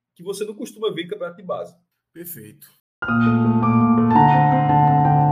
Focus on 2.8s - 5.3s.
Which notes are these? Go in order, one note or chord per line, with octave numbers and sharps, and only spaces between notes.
F6
A#2 D#6
A3
A3
A#2 D6
A#2
A3
A5
D3 A#5
C4
C4
D3 A5
C4 A5
D3 G5